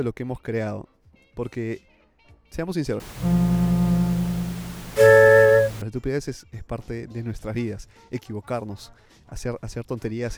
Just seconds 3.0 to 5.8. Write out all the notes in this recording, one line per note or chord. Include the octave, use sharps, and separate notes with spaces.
B1 F3
A2 A4 C#5